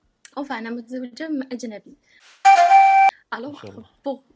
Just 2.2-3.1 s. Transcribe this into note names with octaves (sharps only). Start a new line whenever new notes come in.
G5
F5
G5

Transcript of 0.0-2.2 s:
en fait أنا متزوجة من أجنبي